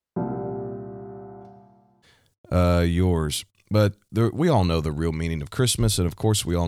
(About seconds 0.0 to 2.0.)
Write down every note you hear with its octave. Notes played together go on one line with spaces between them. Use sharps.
C2 A#2 G3